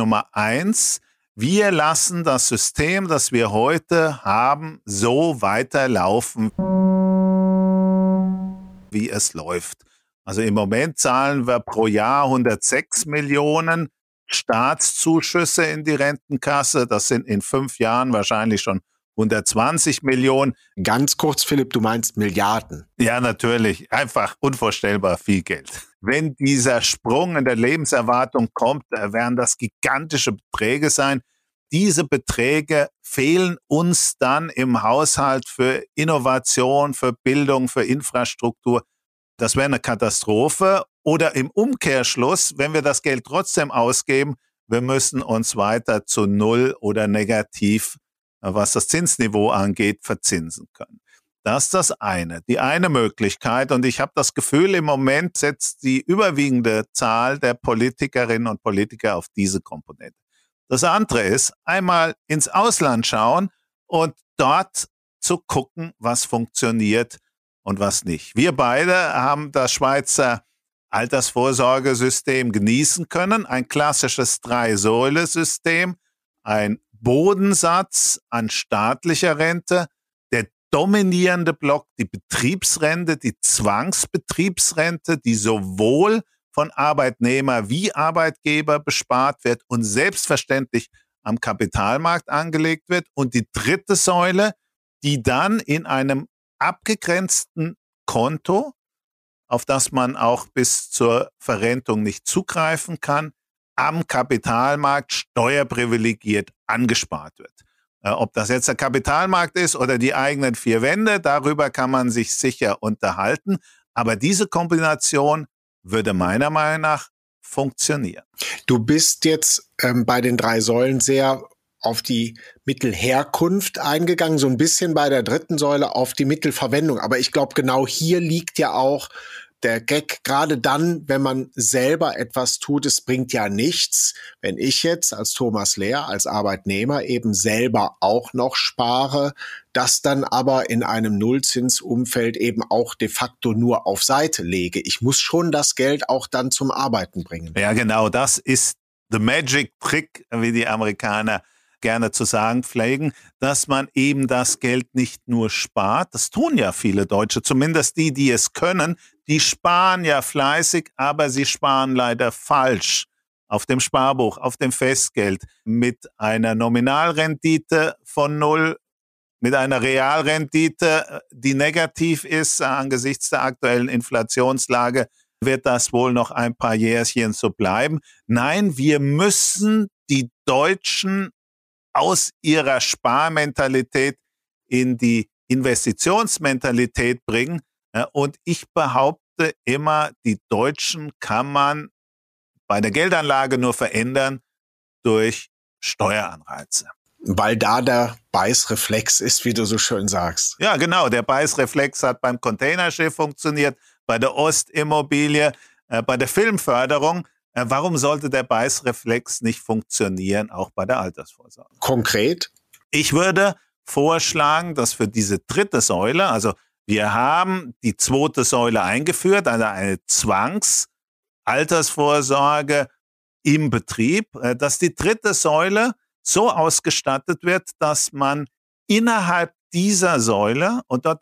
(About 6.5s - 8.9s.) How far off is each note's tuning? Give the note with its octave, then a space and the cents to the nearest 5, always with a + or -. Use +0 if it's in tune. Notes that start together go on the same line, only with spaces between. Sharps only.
F#3 +35